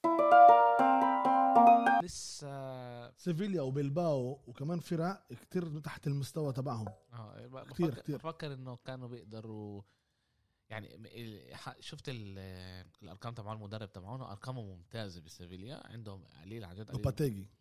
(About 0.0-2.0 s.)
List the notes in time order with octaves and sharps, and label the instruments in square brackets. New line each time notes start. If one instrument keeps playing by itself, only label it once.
[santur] E4
D5
F5
A#4
C4
B5
C4
A#3
D#6
G5